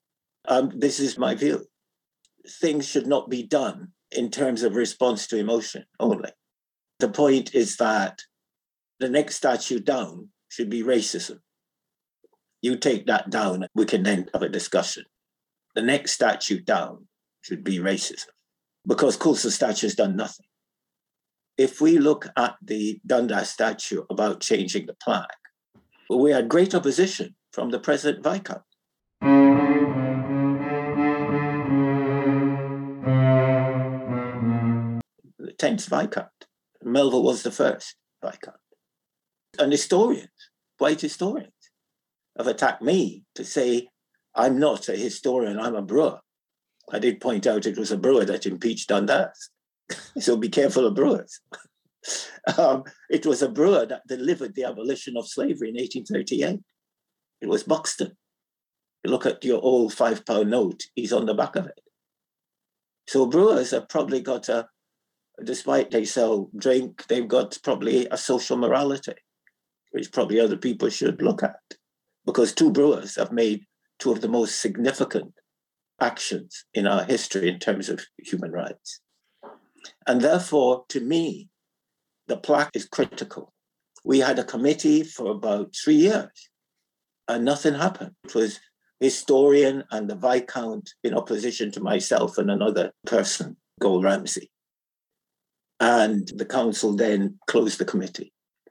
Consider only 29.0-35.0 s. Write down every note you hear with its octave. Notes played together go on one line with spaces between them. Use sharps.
C#3
D3
C3
C#3
D3
D3
D3
C#3
C3
B2
A#2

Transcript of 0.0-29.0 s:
Um, this is my view. Things should not be done in terms of response to emotion only. The point is that the next statue down should be racism. You take that down, we can then have a discussion. The next statue down should be racism because Colston statue has done nothing. If we look at the Dundas statue about changing the plaque, we had great opposition from the present Viscount,